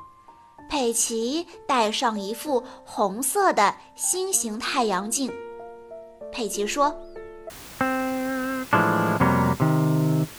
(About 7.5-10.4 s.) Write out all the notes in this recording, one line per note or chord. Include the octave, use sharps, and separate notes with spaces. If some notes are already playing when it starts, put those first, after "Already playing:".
C4
A2 E3 F3 G#3 D4
F2 C3 F#3 G3 A#3 B3
C3 D#3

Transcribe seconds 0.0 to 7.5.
佩奇戴上一副红色的心形太阳镜。佩奇说